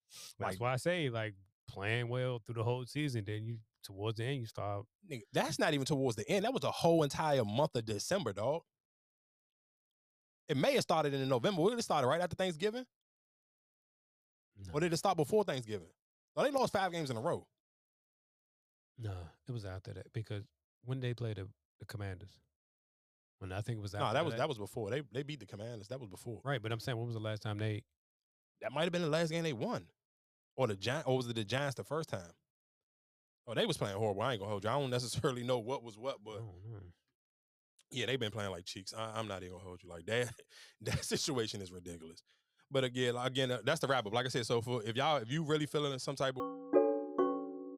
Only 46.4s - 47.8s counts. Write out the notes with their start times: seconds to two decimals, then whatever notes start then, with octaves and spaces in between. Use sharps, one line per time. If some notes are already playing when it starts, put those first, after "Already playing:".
Already playing: C#4 B4 C#6
46.73 D4 F#4 A4 C#5
47.18 C#4 F#4 B4 C#6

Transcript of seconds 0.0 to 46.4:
That's Like, why I say like playing well through the whole season. Then you towards the end you start. nigga, that's not even towards the end. That was the whole entire month of December, dog. It may have started in November. Did it started? Right after Thanksgiving, or did it start before Thanksgiving? No, they lost five games in a row. No, it was after that because when they played the, the Commanders, when I think it was after No, that was that was before. They they beat the Commanders. That was before. right. But I'm saying when was the last time they? That might have been the last game they won, or the Giants, or was it the Giants the first time? Oh, they was playing horrible. I ain't gonna hold you. I don't necessarily know what was what, but Oh, yeah, they've been playing like cheeks. I, I'm not even gonna hold you like that. That situation is ridiculous. But again, again, uh, that's the wrap up. Like I said, so for if y'all if you really feeling in some type of